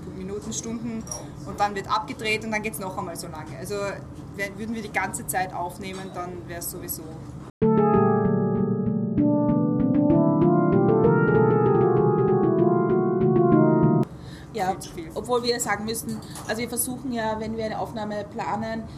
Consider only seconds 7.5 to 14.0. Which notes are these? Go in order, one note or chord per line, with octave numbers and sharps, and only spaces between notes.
D3 F#3 A3 A4
G#4
A#2 G3 A#3 G4
D3 F#3 A#3
B2 G3 A#3
C3 F3 A3
B2 G3 A#3 D4
C#3 E3 A3 B3
A#2 F#3 A#3 C4
D4
D#3 G3 A#3 E4
D#3 F#3 A3 F4
B2 G3 A#3 G4
A4
C#3 E3 G#3 A#4
G#4
B2 G3 A#3 A4
G#4
C3 F3 G#3 G4
F4
F#4
C3 D#3 G3 G#4
G4
D#3 G#3 F#4
E4
D#3 F#3 A3 F4
D#3 G3 A#3 F#4
C#3 E3 A3 F#4
F4
C#3 E3 A3 D#4
C3 D#3 G3 A#3